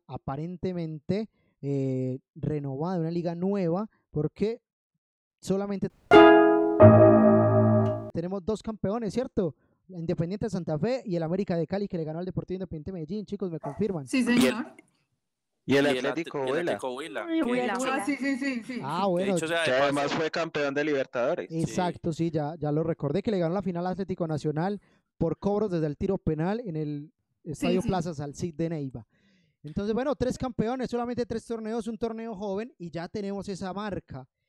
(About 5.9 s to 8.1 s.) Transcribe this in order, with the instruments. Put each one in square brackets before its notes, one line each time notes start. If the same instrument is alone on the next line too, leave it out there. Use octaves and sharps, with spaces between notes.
[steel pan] E4 G#4 F5
[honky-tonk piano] A1 D#5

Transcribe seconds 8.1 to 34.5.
tenemos dos campeones, ¿cierto? Independiente de Santa Fe y el América de Cali que le ganó al Deportivo Independiente de Medellín, chicos, me confirman. Sí, señor. Y el Atlético Huila. Ah, sí, sí, sí, sí. Ah, bueno. Que además fue campeón de Libertadores. Exacto, sí, ya, ya lo recordé que le ganó la final Atlético Nacional por cobros desde el tiro penal en el Estadio sí. Plaza Salcid de Neiva. Entonces, bueno, tres campeones, solamente tres torneos, un torneo joven y ya tenemos esa marca.